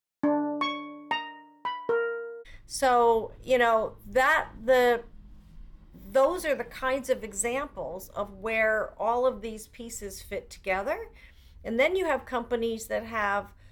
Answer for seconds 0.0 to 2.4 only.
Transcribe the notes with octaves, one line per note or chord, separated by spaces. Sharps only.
D4
C#6
A#5
B5
A#4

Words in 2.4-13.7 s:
So you know that the those are the kinds of examples of where all of these pieces fit together and then you have companies that have